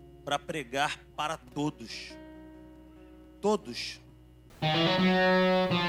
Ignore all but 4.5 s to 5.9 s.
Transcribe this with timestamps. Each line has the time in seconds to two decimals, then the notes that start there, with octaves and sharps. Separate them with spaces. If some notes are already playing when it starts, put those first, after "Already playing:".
4.63 D#3
4.74 E3
4.86 F#3
4.99 F#3
5.71 F3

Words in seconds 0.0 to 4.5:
para pregar para todos todos,